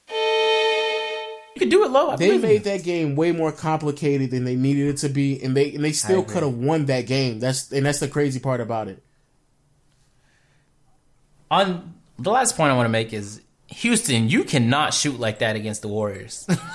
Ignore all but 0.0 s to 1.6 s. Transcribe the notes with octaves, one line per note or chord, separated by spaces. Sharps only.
A4 D#5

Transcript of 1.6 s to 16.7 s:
could do it low. I they made you. that game way more complicated than they needed it to be, and they and they still could have won that game. That's and that's the crazy part about it. on the last point I want to make is Houston, you cannot shoot like that against the Warriors.